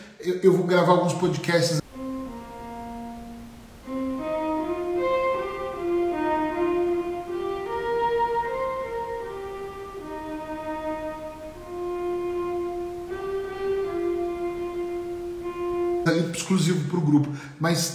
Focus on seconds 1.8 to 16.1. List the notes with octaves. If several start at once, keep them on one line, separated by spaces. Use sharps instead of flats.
C4
A#3
C4
D#4
F4
C5
G4
F4
D#4
F4
F4
G4
A#4
C5
A#4
G4
D#4
F4
G4
G4
F4
F4